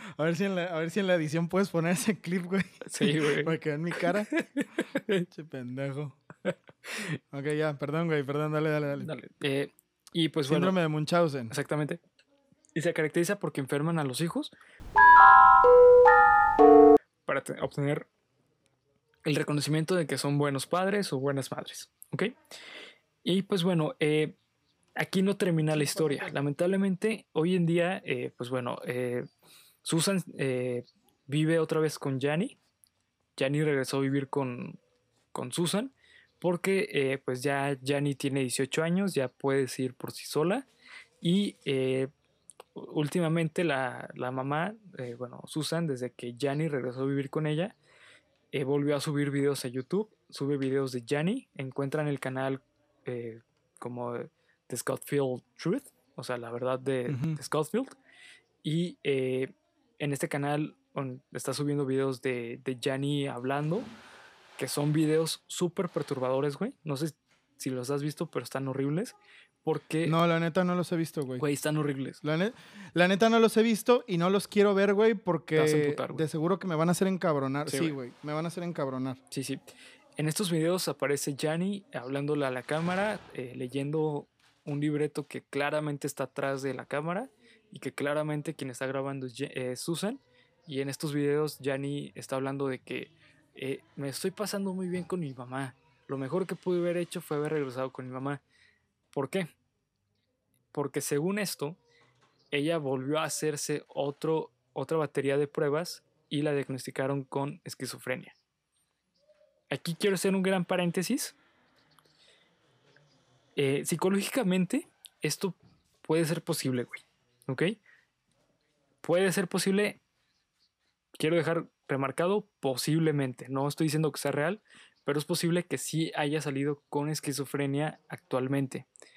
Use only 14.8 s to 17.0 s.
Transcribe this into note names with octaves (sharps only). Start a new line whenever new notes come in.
G#4 A5 B5 G#6
G5 B5 C6 D6 E6 F6
B4
G#5 A5 D#6 F6 A6 A#6
D4 A4 A#4 F5 F#5 C#6